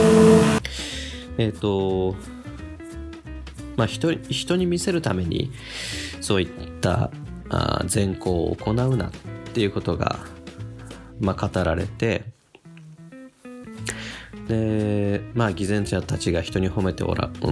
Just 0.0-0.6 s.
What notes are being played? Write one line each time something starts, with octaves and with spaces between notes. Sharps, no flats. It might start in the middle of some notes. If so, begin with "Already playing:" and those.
Already playing: F2 E3 A3 A#3
D3 A3